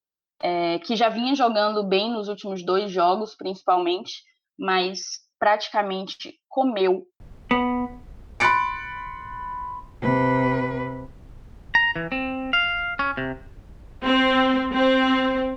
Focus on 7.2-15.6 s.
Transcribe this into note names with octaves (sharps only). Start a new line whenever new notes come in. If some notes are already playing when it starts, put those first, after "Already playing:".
B3
B5 C6 F#6 A6 C#7 D7
C3 B4
A#5
E3
C4
F5
C#4
C3
C4
C4